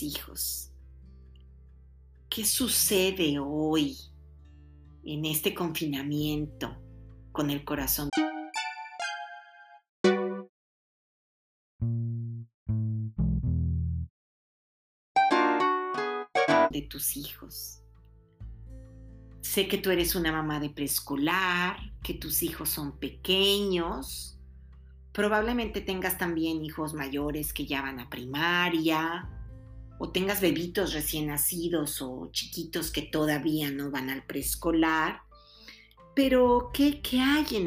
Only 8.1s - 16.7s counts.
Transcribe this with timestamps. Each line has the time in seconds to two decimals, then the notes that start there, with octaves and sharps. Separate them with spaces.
8.13 D#4 F#5 G5
8.54 F#5 A5 D7
9.00 F5 G#5 G6
10.04 G3 F#4 B4 D5
11.82 A#2
12.69 A2
13.18 B1 E3 G#3
13.43 E2 B2
15.16 G5
15.31 A#3 D4 D#4 F4 F#4
15.60 F#4
15.94 B3 G#4
16.35 A#4 C#5 D5 F#5
16.48 G2 B2 A#3 B3 D4 E4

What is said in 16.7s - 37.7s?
de tus hijos? Sé que tú eres una mamá de preescolar, que tus hijos son pequeños, Probablemente tengas también hijos mayores que ya van a primaria, o tengas bebitos recién nacidos o chiquitos que todavía no van al preescolar. Pero, ¿qué, ¿qué hay en